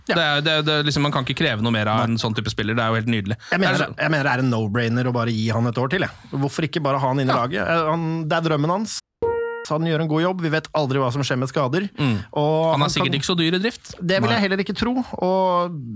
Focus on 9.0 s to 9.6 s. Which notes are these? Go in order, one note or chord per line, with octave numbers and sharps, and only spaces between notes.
A#4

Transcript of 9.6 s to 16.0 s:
Han gjør en god jobb. Vi vet aldri hva som skjer med skader. Og Mm. han er sikkert kan- ikke så dyr i drift. Det vil jeg heller ikke tro. Og